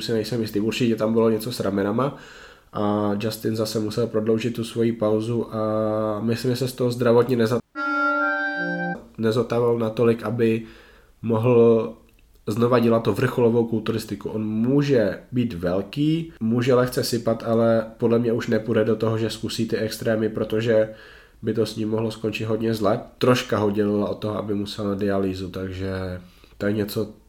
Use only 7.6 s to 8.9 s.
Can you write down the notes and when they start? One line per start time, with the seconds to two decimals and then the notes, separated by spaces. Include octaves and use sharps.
7.76 C#4 D4
8.21 G5
8.57 F3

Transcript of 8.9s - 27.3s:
nezotával natolik, aby mohl znova dělat to vrcholovou kulturistiku. On může být velký, může lehce sypat, ale podle mě už nepůjde do toho, že zkusí ty extrémy, protože by to s ním mohlo skončit hodně zle. Troška ho dělala od toho, aby musel na dialýzu, takže to je něco,